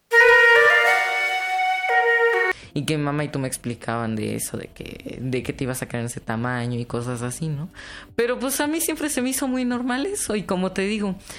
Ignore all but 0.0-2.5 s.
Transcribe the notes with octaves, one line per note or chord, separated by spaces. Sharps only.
A#4
B4
A#4
D5
F5
F#5
A#4
F#4